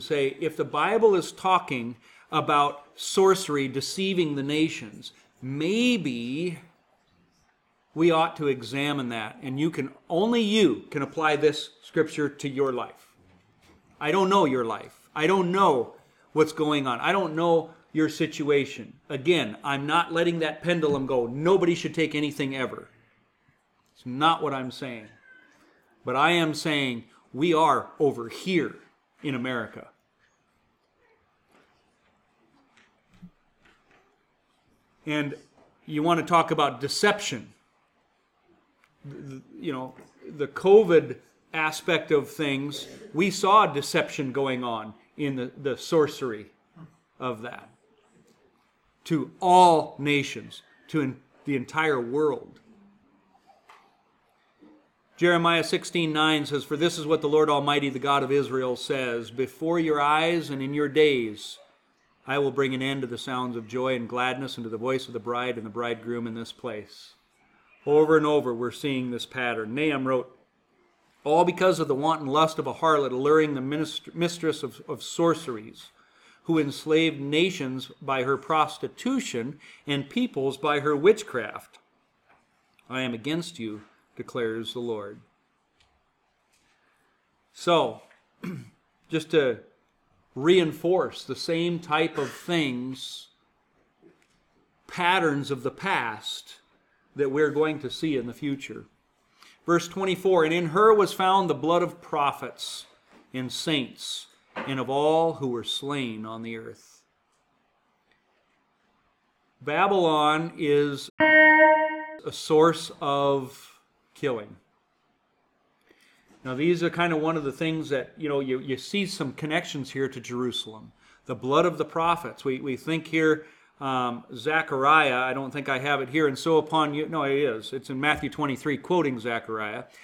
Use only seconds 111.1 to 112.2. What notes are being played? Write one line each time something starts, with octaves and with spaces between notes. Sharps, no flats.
D#4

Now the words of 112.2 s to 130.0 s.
a source of killing. Now, these are kind of one of the things that, you know, you, you see some connections here to Jerusalem. The blood of the prophets. We, we think here, um, Zechariah, I don't think I have it here, and so upon you, no, it is. It's in Matthew 23, quoting Zechariah.